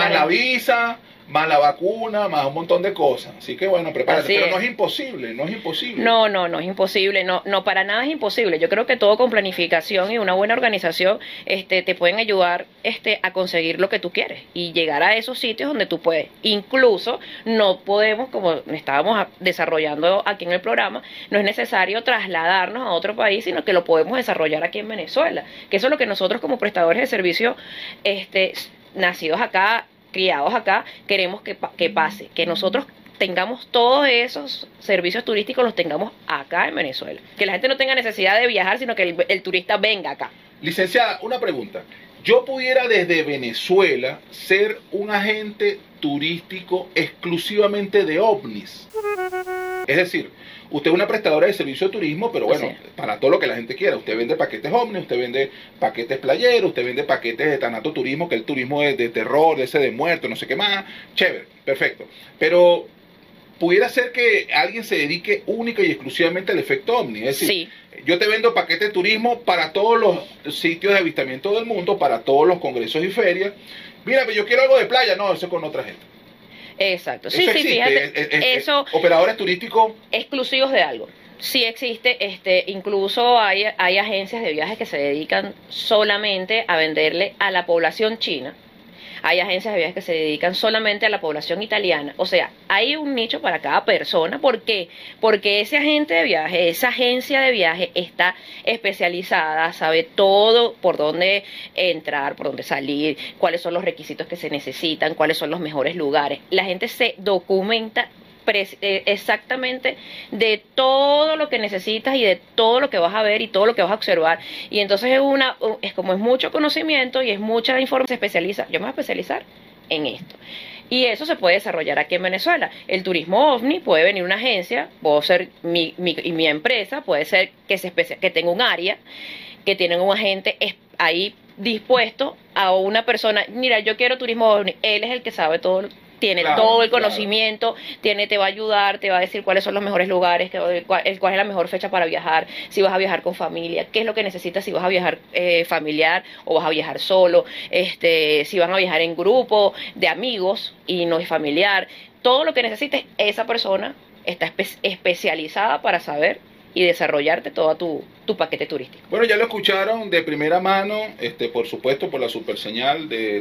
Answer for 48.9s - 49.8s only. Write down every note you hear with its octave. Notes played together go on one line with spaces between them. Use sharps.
A4
G#4
F#4
F#4
F#4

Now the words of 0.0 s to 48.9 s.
Más la visa, más la vacuna, más un montón de cosas. Así que bueno, prepárate. Pero no es imposible, no es imposible. No, no, no es imposible. No, no, para nada es imposible. Yo creo que todo con planificación y una buena organización este, te pueden ayudar este, a conseguir lo que tú quieres y llegar a esos sitios donde tú puedes. Incluso no podemos, como estábamos desarrollando aquí en el programa, no es necesario trasladarnos a otro país, sino que lo podemos desarrollar aquí en Venezuela. Que eso es lo que nosotros como prestadores de servicio este, nacidos acá criados acá, queremos que, que pase, que nosotros tengamos todos esos servicios turísticos, los tengamos acá en Venezuela. Que la gente no tenga necesidad de viajar, sino que el, turista venga acá. Licenciada, una pregunta. Yo pudiera desde Venezuela ser un agente turístico exclusivamente de ovnis.